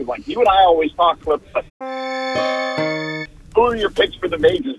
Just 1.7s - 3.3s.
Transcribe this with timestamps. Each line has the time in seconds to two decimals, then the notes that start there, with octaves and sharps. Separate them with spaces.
1.81 C4 A6 C#7
2.35 C#5 D#5
2.78 D#3